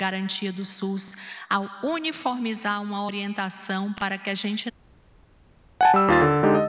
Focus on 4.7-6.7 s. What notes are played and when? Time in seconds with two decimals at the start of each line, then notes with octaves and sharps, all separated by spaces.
5.81 F#5 G#5 A5
5.94 G3 E6
6.08 D#2 F4 A6
6.21 D3
6.43 D3 G#3 D#4 G4
6.55 D#5